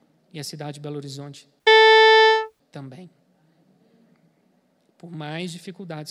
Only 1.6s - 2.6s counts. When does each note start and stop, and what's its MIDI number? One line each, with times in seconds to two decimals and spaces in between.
1.67 2.42 69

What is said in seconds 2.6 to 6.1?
também. Por mais dificuldades